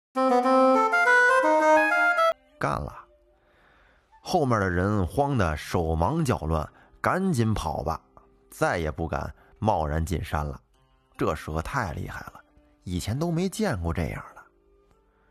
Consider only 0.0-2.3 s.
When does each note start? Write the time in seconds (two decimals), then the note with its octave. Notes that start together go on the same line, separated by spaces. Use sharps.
0.16 C4
0.30 B3
0.44 C4
0.75 A4
0.92 F5
1.06 B4
1.29 C5
1.44 D#4
1.61 D#4
1.76 G#5
1.91 F5
2.18 E5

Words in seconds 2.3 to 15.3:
干了。后面的人慌得手忙脚乱，赶紧跑吧，再也不敢贸然进山了。这蛇太厉害了，以前都没见过这样的。